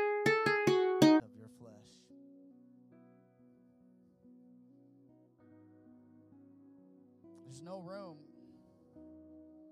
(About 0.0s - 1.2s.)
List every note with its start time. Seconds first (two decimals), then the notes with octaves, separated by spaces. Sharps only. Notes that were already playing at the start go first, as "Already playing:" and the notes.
Already playing: G#4
0.26 A4
0.46 G#4
0.67 F#4
1.02 D#4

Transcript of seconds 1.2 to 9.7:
of your flesh. There's no room